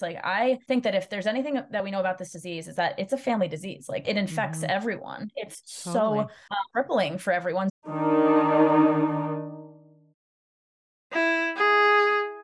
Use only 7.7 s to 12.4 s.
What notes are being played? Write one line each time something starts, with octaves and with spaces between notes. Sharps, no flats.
D#3 D4 D#4
E4
G#4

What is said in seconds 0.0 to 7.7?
Like, I think that if there's anything that we know about this disease, is that it's a family disease. Like, it infects mm-hmm. everyone. It's totally. so uh, crippling for everyone.